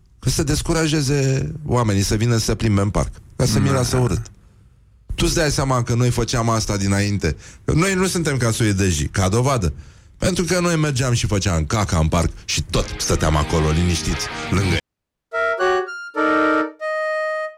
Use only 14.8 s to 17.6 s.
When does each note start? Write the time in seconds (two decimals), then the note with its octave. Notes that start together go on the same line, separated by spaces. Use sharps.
15.33 A#4 E5
15.59 F#4 G4 C#5 F#6
15.87 F6
16.16 D#4 A4 A#4 D5
16.81 D#5